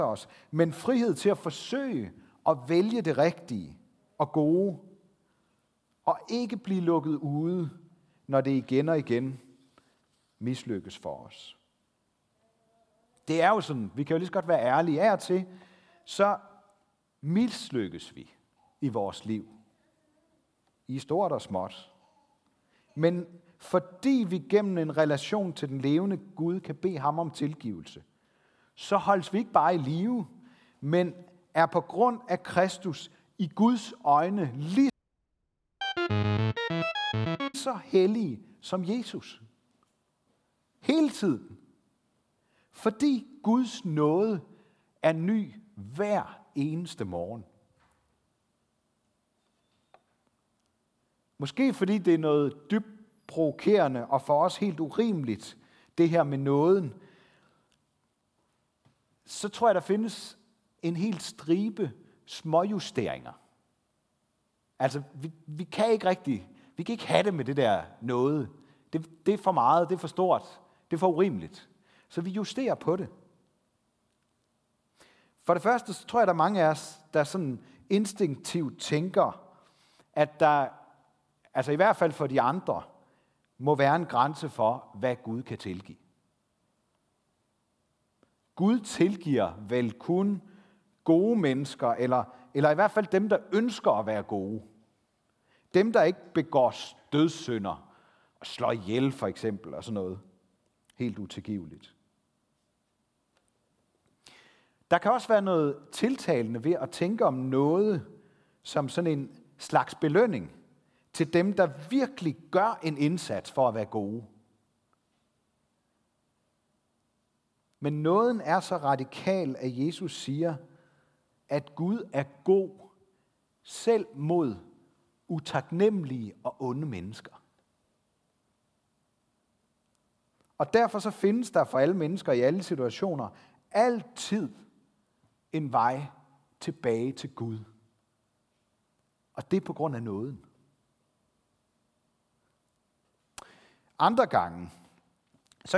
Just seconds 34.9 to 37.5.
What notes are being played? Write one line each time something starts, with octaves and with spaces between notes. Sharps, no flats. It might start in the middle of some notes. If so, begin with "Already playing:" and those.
G5
F4
G#2
G#2
A2
A#4
E3
E5
G#5
A2
E3
C#4